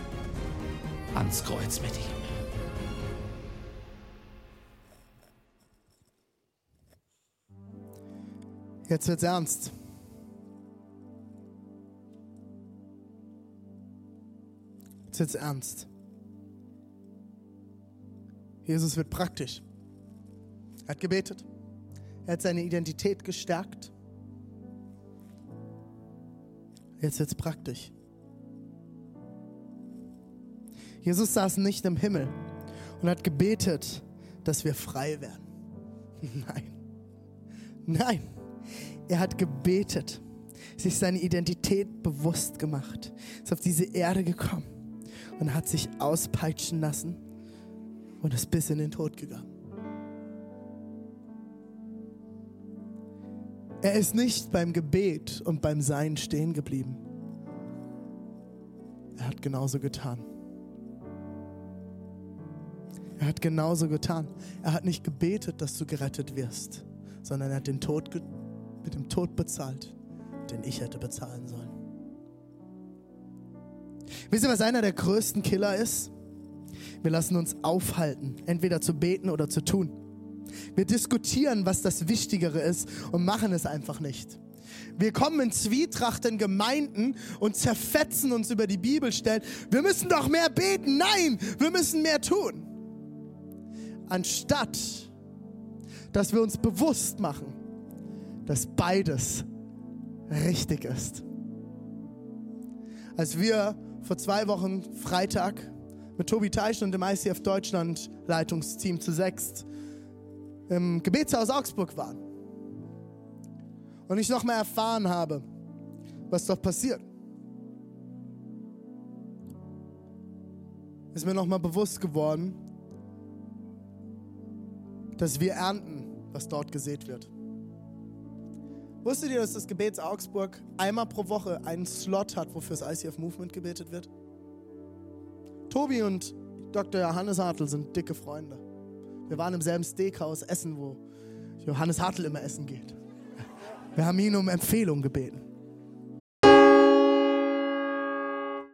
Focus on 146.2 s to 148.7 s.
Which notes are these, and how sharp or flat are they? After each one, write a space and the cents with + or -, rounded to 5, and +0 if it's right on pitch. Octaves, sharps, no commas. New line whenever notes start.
C#4 +10 E4 +0 G#4 -35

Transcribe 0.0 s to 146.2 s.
ans Kreuz mit ihm. Jetzt wird's ernst. Jetzt ernst. Jesus wird praktisch. Er hat gebetet. Er hat seine Identität gestärkt. Jetzt wird es praktisch. Jesus saß nicht im Himmel und hat gebetet, dass wir frei werden. Nein. Nein. Er hat gebetet, sich seine Identität bewusst gemacht, ist auf diese Erde gekommen und hat sich auspeitschen lassen und ist bis in den Tod gegangen. Er ist nicht beim Gebet und beim Sein stehen geblieben. Er hat genauso getan. Er hat genauso getan. Er hat nicht gebetet, dass du gerettet wirst, sondern er hat den Tod mit dem Tod bezahlt, den ich hätte bezahlen sollen. Wisst ihr, was einer der größten Killer ist? Wir lassen uns aufhalten, entweder zu beten oder zu tun. Wir diskutieren, was das Wichtigere ist und machen es einfach nicht. Wir kommen in Zwietracht in Gemeinden und zerfetzen uns über die Bibelstellen. Wir müssen doch mehr beten. Nein, wir müssen mehr tun. Anstatt, dass wir uns bewusst machen, dass beides richtig ist. Als wir vor zwei Wochen Freitag mit Tobi Teichen und dem ICF Deutschland Leitungsteam zu sechst im Gebetshaus Augsburg waren und ich nochmal erfahren habe, was dort passiert, ist mir nochmal bewusst geworden, dass wir ernten, was dort gesät wird. Wusstet ihr, dass das Gebets Augsburg einmal pro Woche einen Slot hat, wofür das ICF Movement gebetet wird? Tobi und Dr. Johannes Hartl sind dicke Freunde. Wir waren im selben Steakhouse essen, wo Johannes Hartl immer essen geht. Wir haben ihn um Empfehlung gebeten.